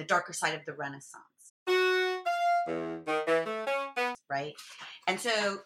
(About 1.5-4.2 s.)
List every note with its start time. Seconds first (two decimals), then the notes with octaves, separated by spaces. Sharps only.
1.68 F#4
2.26 F5
2.67 E2
3.08 D#3
3.28 E3
3.46 A3
3.67 C#4
3.97 B3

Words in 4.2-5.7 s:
right? And so